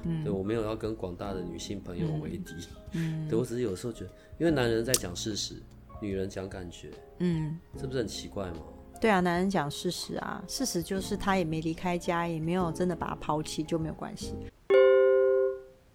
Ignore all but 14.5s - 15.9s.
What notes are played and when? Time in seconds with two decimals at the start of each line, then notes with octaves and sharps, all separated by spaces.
14.70 G4 C5